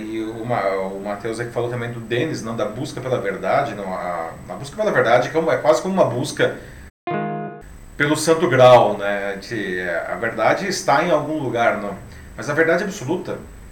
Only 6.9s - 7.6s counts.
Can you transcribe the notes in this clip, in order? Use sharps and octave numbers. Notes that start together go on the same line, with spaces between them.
D#3 G#3 F4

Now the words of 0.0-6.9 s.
E o, o Matheus aqui falou também do Denis, não, da busca pela verdade, não, a, a busca pela verdade que é, é quase como uma busca